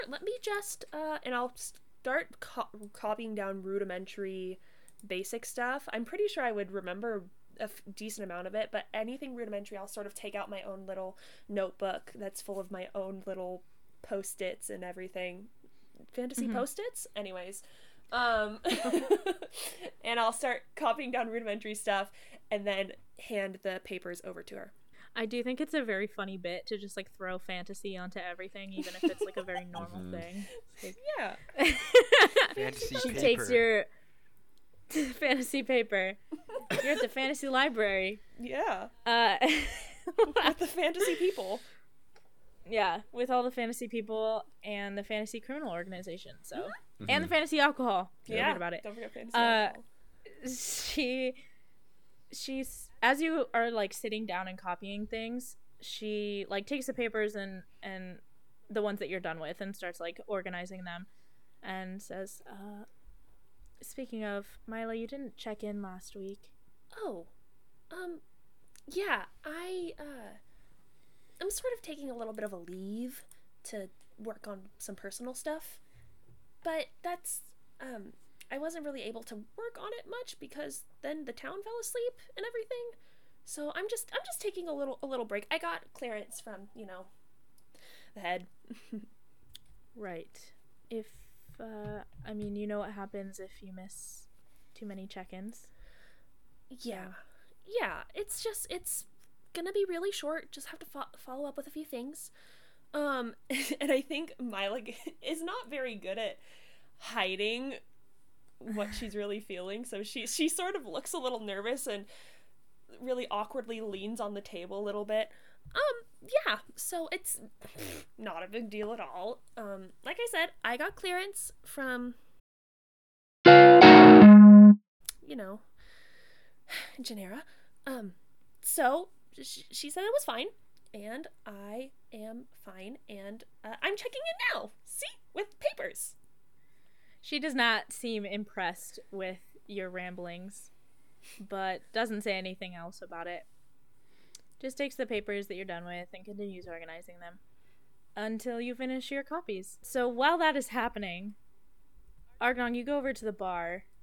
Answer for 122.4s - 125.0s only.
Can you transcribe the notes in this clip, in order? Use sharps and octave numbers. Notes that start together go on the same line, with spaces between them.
F4 B4 F5
A3 D#4 F#4 A#4 C#5 F#5
G#3